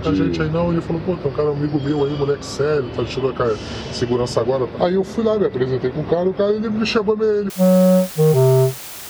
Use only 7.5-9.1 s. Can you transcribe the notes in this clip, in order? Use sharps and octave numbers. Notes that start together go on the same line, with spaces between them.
F#3
D#3
C3